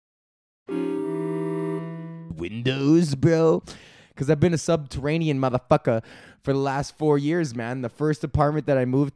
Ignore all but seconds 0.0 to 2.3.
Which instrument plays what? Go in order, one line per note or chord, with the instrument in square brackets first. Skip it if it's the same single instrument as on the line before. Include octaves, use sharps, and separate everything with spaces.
[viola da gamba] F3 C#4 [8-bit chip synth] D#4 G4
[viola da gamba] E3